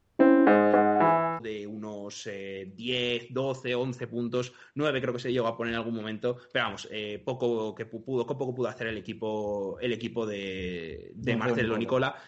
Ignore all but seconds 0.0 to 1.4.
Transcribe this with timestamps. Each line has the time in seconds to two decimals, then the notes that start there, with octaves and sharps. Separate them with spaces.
0.19 C4 C#4 E4
0.47 G#2 C5 D#5
0.74 G#2 D#5 F#5
0.96 F#5
1.00 E3 E5 G#5